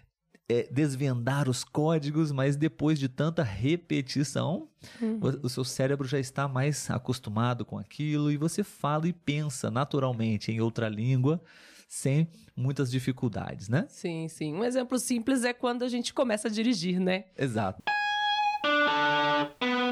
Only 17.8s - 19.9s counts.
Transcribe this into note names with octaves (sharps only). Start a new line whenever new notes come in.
G#5
D4
D4 A4
B3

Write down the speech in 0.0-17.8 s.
é, desvendar os códigos, mas depois de tanta repetição, uhum. o, o, seu cérebro já está mais acostumado com aquilo e você fala e pensa naturalmente em outra língua sem muitas dificuldades, né? Sim, sim. Um exemplo simples é quando a gente começa a dirigir, né? Exato.